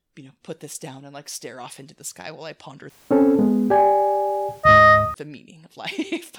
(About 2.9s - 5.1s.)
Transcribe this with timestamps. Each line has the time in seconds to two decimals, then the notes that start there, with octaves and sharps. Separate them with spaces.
3.11 C4 C#4 A4
3.39 G#3 B3
3.70 G4 D5 G#5
4.65 D2 G#2 D#5